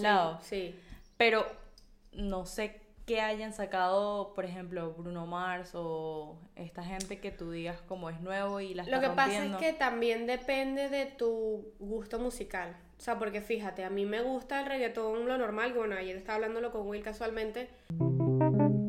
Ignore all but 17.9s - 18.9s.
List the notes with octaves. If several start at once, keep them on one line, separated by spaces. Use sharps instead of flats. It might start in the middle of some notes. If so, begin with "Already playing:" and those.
Already playing: E3
C3 E4
E4
C3
D#4
G#3
D4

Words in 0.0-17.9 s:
sí, lados. Sí. Pero no sé qué hayan sacado, por ejemplo, Bruno Mars o esta gente que tú digas como es nuevo y la está Lo que pasa es que también depende de tu gusto musical. O sea, porque fíjate, a mí me gusta el reggaetón, lo normal, que bueno, ayer estaba hablándolo con Will casualmente,